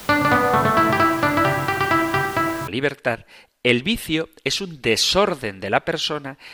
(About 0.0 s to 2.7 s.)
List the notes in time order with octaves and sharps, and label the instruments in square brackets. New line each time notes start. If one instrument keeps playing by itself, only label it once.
[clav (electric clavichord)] D4
D4
B3
A3
A3
E4
G4
E4
D4
E4
G4
G4
G4
E4
G4
E4